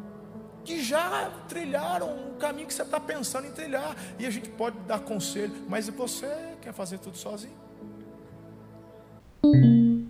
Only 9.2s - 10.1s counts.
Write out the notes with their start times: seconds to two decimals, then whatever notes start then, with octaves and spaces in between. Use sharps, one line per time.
9.44 D4
9.53 C3
9.63 A#3